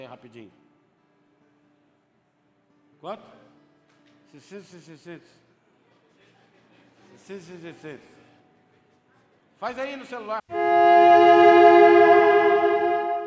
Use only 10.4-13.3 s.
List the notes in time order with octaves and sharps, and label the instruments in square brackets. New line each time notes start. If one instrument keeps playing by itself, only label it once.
[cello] F4 G#4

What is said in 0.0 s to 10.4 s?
aí rapidinho. Quanto? 600, 600. 600, 600. Faz aí no celular